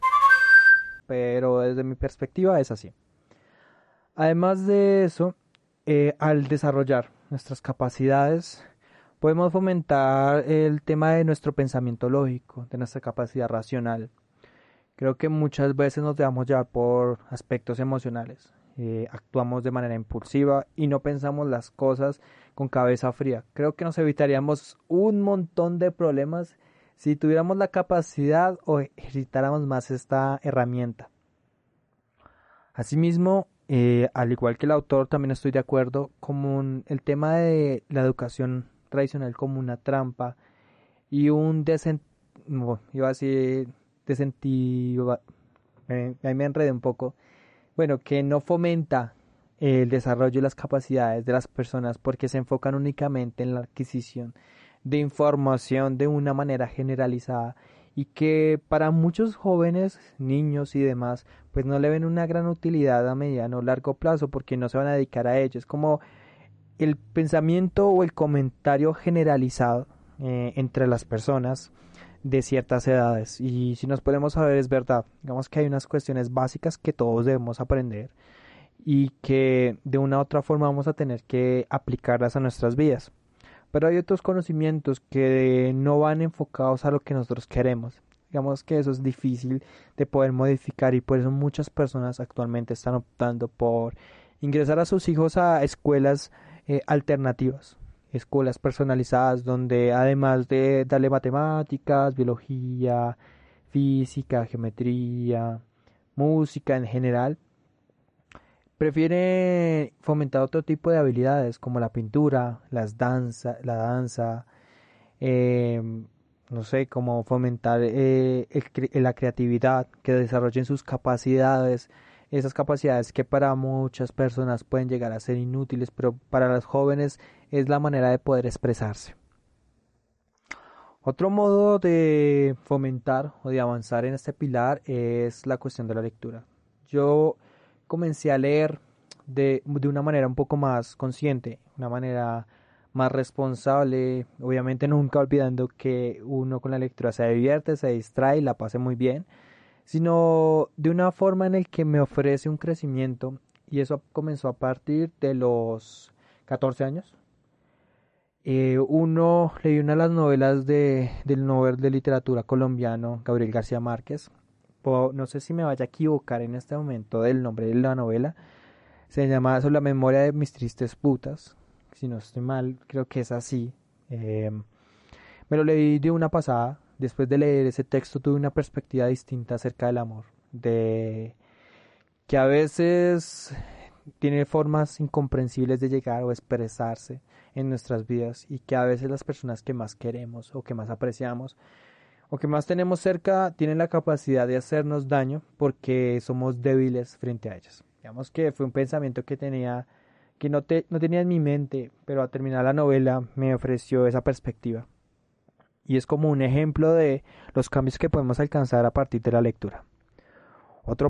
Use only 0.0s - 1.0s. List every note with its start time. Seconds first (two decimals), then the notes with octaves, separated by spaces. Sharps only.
0.03 C6
0.12 D6
0.21 C#6
0.29 G6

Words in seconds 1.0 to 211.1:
pero desde mi perspectiva es así. Además de eso, eh, al desarrollar nuestras capacidades, Podemos fomentar el tema de nuestro pensamiento lógico, de nuestra capacidad racional. Creo que muchas veces nos dejamos llevar por aspectos emocionales. Eh, actuamos de manera impulsiva y no pensamos las cosas con cabeza fría. Creo que nos evitaríamos un montón de problemas si tuviéramos la capacidad o ejercitáramos más esta herramienta. Asimismo, eh, al igual que el autor, también estoy de acuerdo con el tema de la educación tradicional como una trampa y un decent... iba a decir ahí me enredé un poco. Bueno, que no fomenta el desarrollo y las capacidades de las personas porque se enfocan únicamente en la adquisición de información de una manera generalizada y que para muchos jóvenes, niños y demás, pues no le ven una gran utilidad a mediano o largo plazo porque no se van a dedicar a ello. Es como el pensamiento o el comentario generalizado eh, entre las personas de ciertas edades. Y si nos podemos saber, es verdad. Digamos que hay unas cuestiones básicas que todos debemos aprender y que de una u otra forma vamos a tener que aplicarlas a nuestras vidas. Pero hay otros conocimientos que no van enfocados a lo que nosotros queremos. Digamos que eso es difícil de poder modificar y por eso muchas personas actualmente están optando por ingresar a sus hijos a escuelas eh, alternativas, escuelas personalizadas donde además de darle matemáticas, biología, física, geometría, música en general, prefiere fomentar otro tipo de habilidades como la pintura, las danza, la danza, em, no sé, como fomentar eh, la creatividad, que desarrollen sus capacidades esas capacidades que para muchas personas pueden llegar a ser inútiles, pero para los jóvenes es la manera de poder expresarse. Otro modo de fomentar o de avanzar en este pilar es la cuestión de la lectura. Yo comencé a leer de, de una manera un poco más consciente, una manera más responsable, obviamente nunca olvidando que uno con la lectura se divierte, se distrae y la pase muy bien, sino de una forma en el que me ofrece un crecimiento y eso comenzó a partir de los 14 años. Eh, uno leí una de las novelas de, del Nobel de Literatura colombiano Gabriel García Márquez. no sé si me vaya a equivocar en este momento del nombre de la novela. Se llama Sobre la memoria de mis tristes putas si no estoy mal, creo que es así. Em, me lo leí de una pasada. Después de leer ese texto tuve una perspectiva distinta acerca del amor. De que a veces tiene formas incomprensibles de llegar o expresarse en nuestras vidas y que a veces las personas que más queremos o que más apreciamos o que más tenemos cerca tienen la capacidad de hacernos daño porque somos débiles frente a ellas. Digamos que fue un pensamiento que tenía que no, te, no tenía en mi mente, pero a terminar la novela me ofreció esa perspectiva. Y es como un ejemplo de los cambios que podemos alcanzar a partir de la lectura. Otro